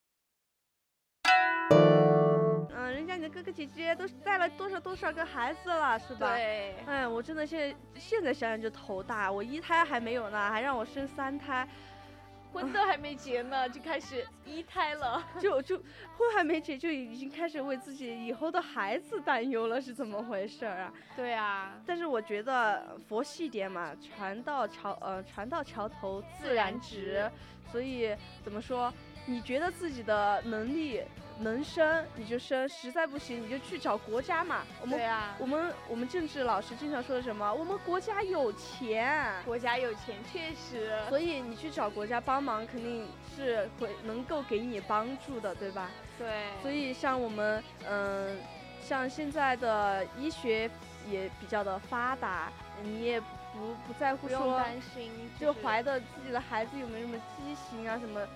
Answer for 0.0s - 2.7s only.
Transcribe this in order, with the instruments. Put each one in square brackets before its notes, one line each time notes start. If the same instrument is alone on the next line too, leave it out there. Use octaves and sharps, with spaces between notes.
[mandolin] E4 F#4
[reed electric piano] D#3 F3 [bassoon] A3 [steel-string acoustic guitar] D5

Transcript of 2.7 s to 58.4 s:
嗯，人家你的哥哥姐姐都带了多少多少个孩子了，是吧？对，哎，我真的现在现在想想就头大，我一胎还没有呢，还让我生三胎，婚都还没结呢，就开始一胎了。就就婚还没结就已经开始为自己以后的孩子担忧了，是怎么回事儿啊？对啊，但是我觉得佛系点嘛，船到桥呃船到桥头自然直，所以怎么说？你觉得自己的能力能升你就升，实在不行你就去找国家嘛。我们对啊，我们我们政治老师经常说的什么？我们国家有钱，国家有钱，确实。所以你去找国家帮忙，肯定是会能够给你帮助的，对吧？对，所以像我们，嗯、像现在的医学也比较的发达，你也不不在乎说，担心，就是怀的自己的孩子有没有什么畸形啊什么，